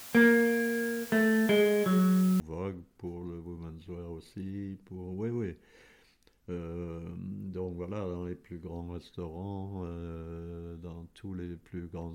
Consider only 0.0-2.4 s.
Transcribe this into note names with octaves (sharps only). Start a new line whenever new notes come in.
A#3
A3
G#3
F#3